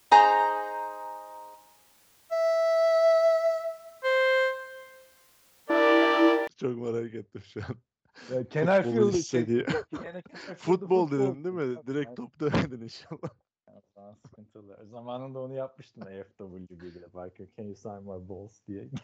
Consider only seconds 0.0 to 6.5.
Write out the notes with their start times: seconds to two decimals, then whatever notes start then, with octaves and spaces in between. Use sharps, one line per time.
0.11 D#4 G#4 C5 A#5
2.32 E5
4.04 C5
5.70 D4 E4 G4 A#4 D5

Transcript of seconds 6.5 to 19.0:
Çok merak ettim şu an. Ya Kenar kenar field'ı Futbol dedin değil mi? Direkt top demedin inşallah. Falan sıkıntılı. Zamanında onu yapmıştım AFW diye. Belki can you sign my balls diye.